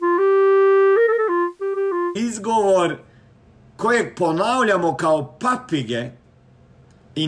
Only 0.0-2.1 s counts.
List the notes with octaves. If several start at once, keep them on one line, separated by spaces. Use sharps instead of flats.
F4
G4
A#4
A4
A#4
A4
F4
G4
G4
F4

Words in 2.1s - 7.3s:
izgovor kojeg ponavljamo kao papige i